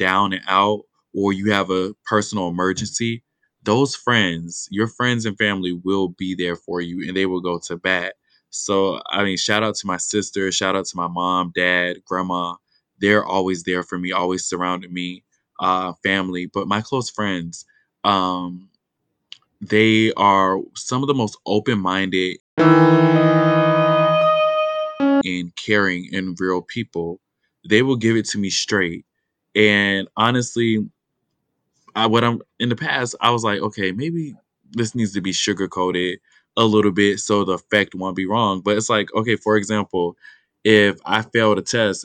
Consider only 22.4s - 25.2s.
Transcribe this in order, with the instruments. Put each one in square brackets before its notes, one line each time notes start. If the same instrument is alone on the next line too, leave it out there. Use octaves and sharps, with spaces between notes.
[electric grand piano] D#3 E3 E6
[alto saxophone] D#5
[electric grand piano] D#6
C#4